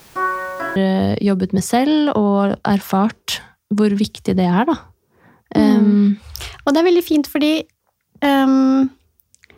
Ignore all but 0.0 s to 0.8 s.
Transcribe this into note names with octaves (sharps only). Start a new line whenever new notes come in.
F#3 F#4
C#3 E4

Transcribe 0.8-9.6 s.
eh, jobbet med selv, og erfart hvor viktig det er, da. Um, Og det er veldig fint fordi ehm,